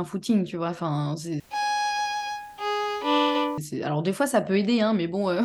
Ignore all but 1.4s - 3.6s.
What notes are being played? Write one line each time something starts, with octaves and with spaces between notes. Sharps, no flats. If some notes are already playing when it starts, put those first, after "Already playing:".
G#5
G#4
D4 B4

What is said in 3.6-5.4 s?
Alors, des fois, ça peut aider, hein, mais bon,